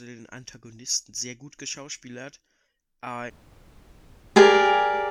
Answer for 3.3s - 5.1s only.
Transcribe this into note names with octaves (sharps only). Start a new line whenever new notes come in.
G4 G#4 A#4 D5